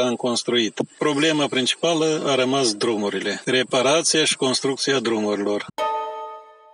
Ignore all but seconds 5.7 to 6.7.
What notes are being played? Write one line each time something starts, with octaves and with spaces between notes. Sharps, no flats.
A4 D#5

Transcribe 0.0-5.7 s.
am construit. Problema principală a rămas drumurile, reparația și construcția drumurilor.